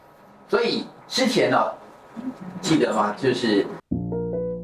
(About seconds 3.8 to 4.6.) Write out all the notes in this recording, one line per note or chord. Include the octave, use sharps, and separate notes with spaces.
A#1 A#2 F3
A#4
B4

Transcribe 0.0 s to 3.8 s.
所以之前呢，记得吗？就是。